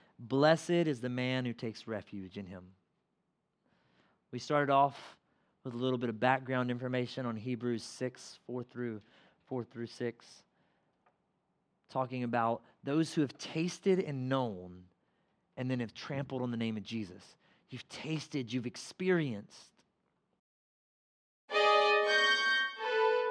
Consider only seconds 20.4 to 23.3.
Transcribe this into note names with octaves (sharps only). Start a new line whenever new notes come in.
G#4 D5 D#5
C#6 G6 A#6
A4 B4